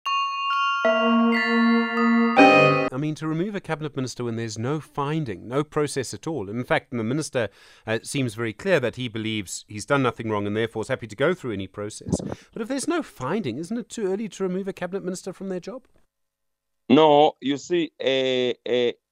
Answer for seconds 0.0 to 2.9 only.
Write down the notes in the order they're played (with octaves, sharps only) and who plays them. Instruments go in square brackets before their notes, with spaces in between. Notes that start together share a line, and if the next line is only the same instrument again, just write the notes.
[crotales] C#6 F7
F6 F7
[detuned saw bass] A#3 [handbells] E5
[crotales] A6 B6 C7
D#6
[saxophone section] G2 C4 D#5 [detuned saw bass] D3 [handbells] C#4 B4 G5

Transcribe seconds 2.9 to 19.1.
I mean, to remove a cabinet minister when there's no finding, no process at all. In fact, the minister uh, seems very clear that he believes he's done nothing wrong and therefore is happy to go through any process. But if there's no finding, isn't it too early to remove a cabinet minister from their job? No, you see, uh, uh,